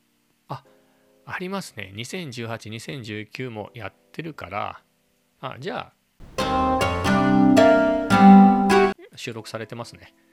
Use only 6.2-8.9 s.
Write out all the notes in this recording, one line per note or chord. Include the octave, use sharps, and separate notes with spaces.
D#2 C4 C5
F2 C#5
C3 G3 D4
A#3 D5 E5
G3 B3 C4
E4 F#4 G4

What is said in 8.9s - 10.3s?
収録されてますね。